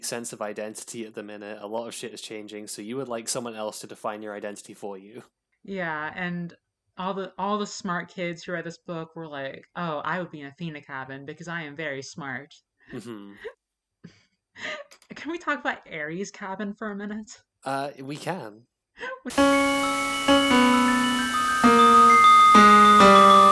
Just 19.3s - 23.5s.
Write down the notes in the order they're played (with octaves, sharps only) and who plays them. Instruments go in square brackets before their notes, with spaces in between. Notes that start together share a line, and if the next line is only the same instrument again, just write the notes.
[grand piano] C#4 [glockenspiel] F#7
[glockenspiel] C#7
F#7
E6
C#7
F#7
[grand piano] C#4 [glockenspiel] F#7
[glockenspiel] C#7
[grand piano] B3
[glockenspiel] F#7
E6
A6
F#7
G6
D#6
G6
[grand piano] A#3 [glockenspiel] D#6
[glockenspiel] D#6
D#6
C7
D#6
D#6
[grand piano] G#3 [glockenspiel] D#6
[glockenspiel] D#6
D#6
[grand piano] G3 [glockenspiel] D6
[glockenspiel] D6
D6